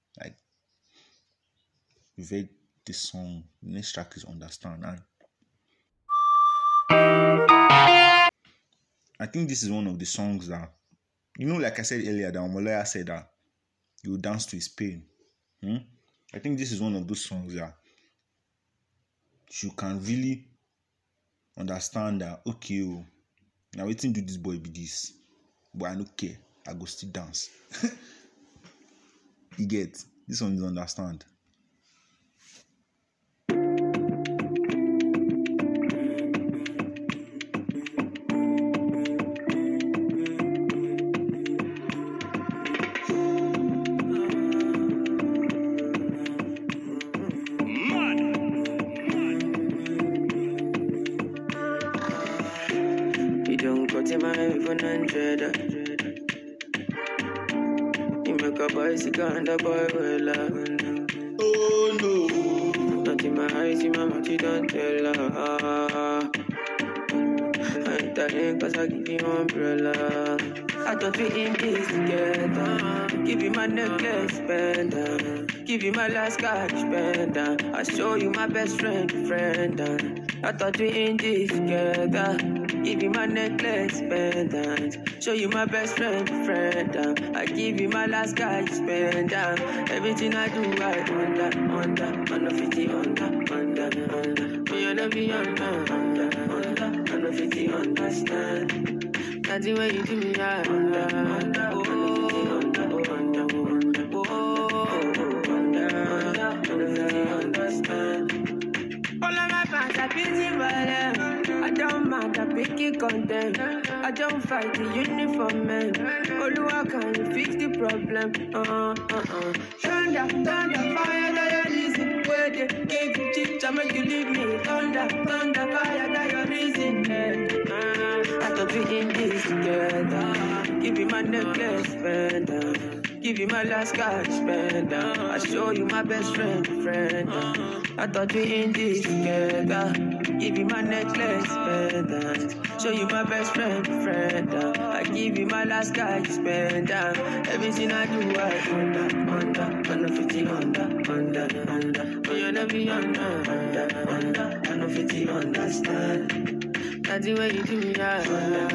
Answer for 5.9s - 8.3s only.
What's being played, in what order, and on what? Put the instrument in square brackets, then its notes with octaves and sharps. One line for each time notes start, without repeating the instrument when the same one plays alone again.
[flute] D6
[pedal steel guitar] E3 D#4 G4 [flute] D#5
[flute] A#4
[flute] E4 [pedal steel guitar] F#5 A#5 D#6
[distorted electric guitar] C#3 [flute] F5
[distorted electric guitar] F4